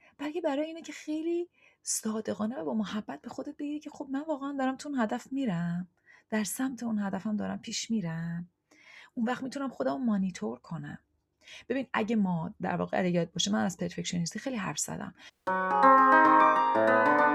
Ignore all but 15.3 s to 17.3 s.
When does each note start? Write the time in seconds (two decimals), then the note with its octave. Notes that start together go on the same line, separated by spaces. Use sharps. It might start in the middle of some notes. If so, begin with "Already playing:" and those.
15.47 F#3
15.70 G#4
15.83 C4
15.98 G#4
16.12 D#4
16.25 D#3
16.40 D6
16.56 A#5
16.75 A2
16.87 B3
17.06 D3
17.18 D4